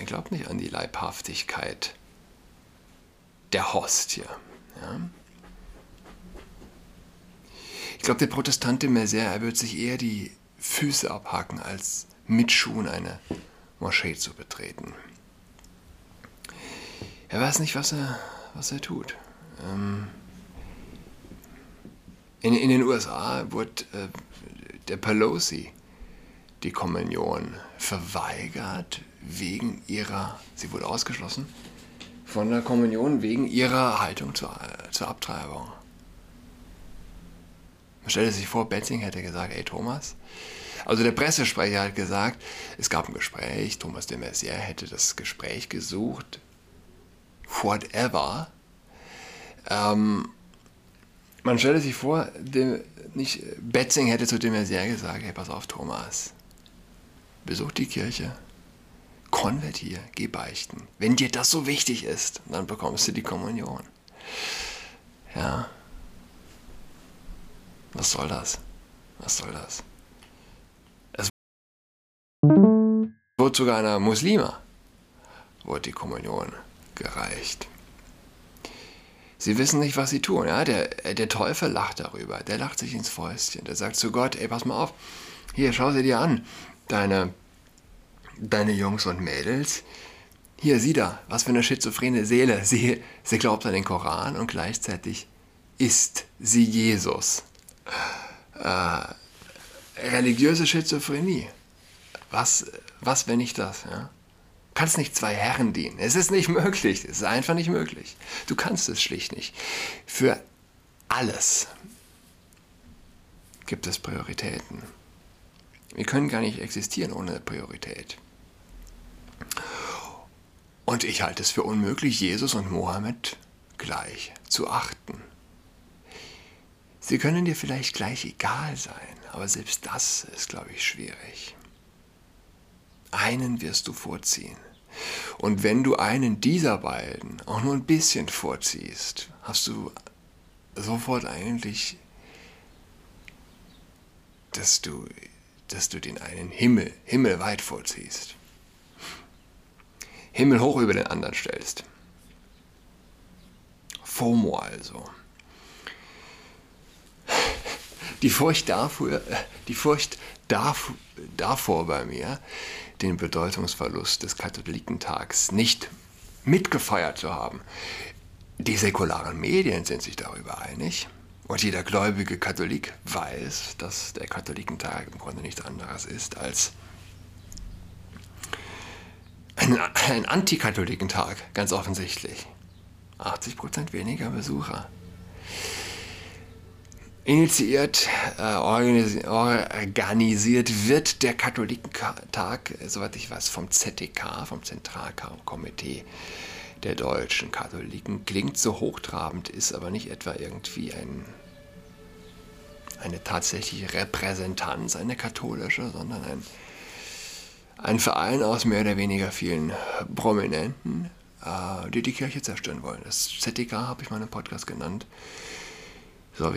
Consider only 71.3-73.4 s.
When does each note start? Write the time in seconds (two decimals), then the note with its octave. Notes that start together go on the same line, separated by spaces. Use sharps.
72.43 D3
72.50 D#4
72.57 G3
72.63 A3